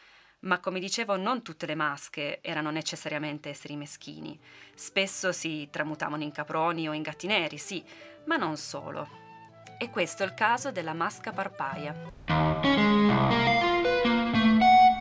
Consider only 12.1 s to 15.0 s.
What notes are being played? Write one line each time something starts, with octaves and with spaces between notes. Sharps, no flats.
D#2
C#4
G#3
C2
A#3
F5
F4
B4
A#3
A3
F#5